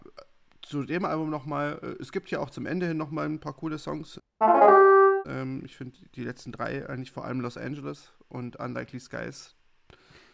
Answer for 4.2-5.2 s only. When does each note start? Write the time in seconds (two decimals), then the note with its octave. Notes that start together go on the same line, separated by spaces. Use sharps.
4.41 A3
4.48 F4
4.54 C#4
4.61 G#3
4.68 G4